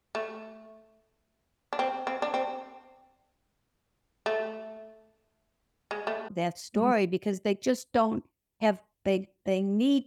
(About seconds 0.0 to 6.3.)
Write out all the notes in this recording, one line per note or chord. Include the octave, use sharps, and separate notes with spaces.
A3
D4
C4
C4
D4
C4
A3
G#3
A3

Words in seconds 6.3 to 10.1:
that story mm-hmm. because they just don't have, they, they need